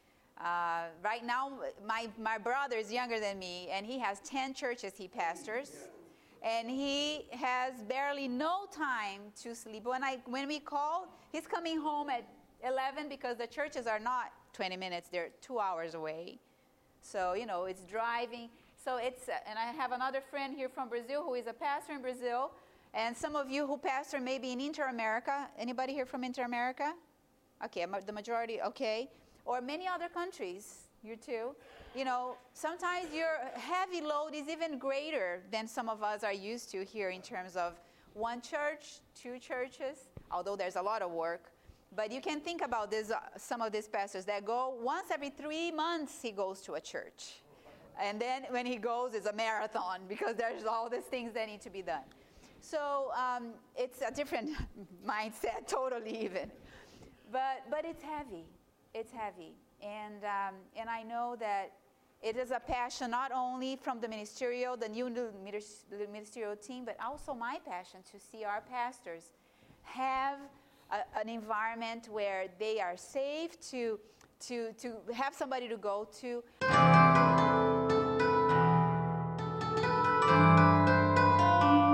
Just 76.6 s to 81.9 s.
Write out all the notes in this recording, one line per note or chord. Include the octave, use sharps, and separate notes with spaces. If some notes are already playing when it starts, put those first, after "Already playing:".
C5
E2 C3 E3 D5
C5
B4
A4
A4
B4
E2 B2
A4
A4
A4
B4
B4
D5
G2 E3 C5
B4
C5
B4
F4
D4